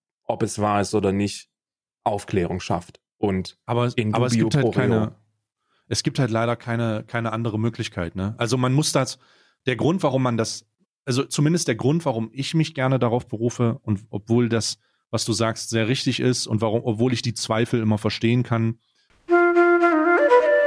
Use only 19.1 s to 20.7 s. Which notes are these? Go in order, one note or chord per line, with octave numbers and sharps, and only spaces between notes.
F4
F4
F4
D#4
F4
D5
B4
D#5
D5